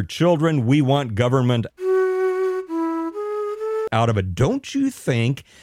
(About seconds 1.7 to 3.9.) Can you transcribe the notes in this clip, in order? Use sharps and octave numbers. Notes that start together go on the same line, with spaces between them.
F#4
E4
G#4
A4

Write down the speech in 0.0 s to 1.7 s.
children. We want government